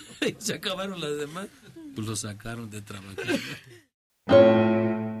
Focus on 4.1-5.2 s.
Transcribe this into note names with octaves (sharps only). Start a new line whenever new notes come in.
A2 C4 F4 C#5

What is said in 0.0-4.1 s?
y se acabaron las demás. Pues los sacaron de trabajar.